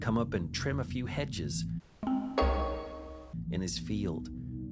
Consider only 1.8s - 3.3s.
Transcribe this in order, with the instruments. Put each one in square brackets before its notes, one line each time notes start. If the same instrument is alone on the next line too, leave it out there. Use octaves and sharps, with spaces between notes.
[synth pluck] G#3 C4
[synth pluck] C2 C#6 [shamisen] D#3 C#5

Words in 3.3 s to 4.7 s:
in his field.